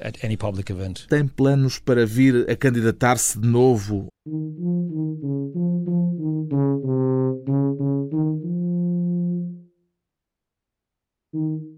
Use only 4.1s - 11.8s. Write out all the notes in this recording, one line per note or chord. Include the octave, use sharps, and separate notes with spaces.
D#3
F3
D#3
C#3
F3
F3
D#3
C#3
C3
C#3
C#3
D#3
F3
D#3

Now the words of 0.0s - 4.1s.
at any public event. Tem planos para vir a candidatar-se de novo